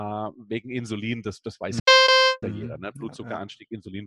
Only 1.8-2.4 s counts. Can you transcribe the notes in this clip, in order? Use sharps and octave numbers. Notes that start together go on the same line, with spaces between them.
C5
C5